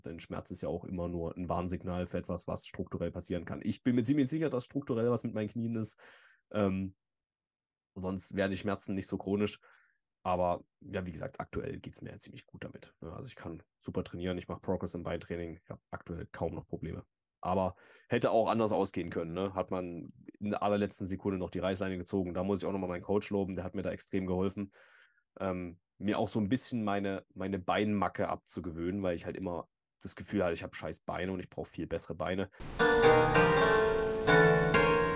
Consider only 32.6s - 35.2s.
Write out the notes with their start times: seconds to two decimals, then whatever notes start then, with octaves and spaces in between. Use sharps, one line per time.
32.79 A#3 B3 D4
33.02 B2 D#3 G#4 A#4
33.34 F3 G3 G4 A#4
33.57 A3 C#4
34.27 D3 E3 C#4 F#4 A4
34.74 A#4 C5 C#5 G#5